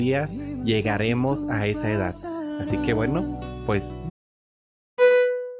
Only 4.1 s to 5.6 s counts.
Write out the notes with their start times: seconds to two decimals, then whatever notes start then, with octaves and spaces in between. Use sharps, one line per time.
4.99 B4